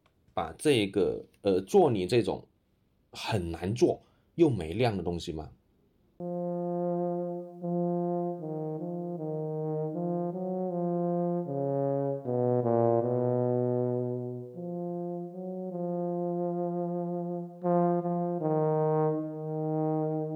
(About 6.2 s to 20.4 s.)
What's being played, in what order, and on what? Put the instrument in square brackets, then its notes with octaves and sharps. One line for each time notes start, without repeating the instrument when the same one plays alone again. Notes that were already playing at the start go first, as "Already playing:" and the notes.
Already playing: [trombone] F3
F3
D#3
F3
D#3
F3
F#3
F3
C#3
B2
A#2
B2
F3
F#3
F3
F3
F3
D#3
D#3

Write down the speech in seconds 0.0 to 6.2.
把这个呃做你这种很难做又没量的东西吗？